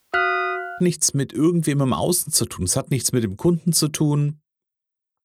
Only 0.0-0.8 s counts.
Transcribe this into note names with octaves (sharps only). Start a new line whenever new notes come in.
F#4 F5 D#6 F6 F#6 B6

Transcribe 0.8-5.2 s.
nichts mit irgendwem im Außen zu tun. Es hat nichts mit dem Kunden zu tun.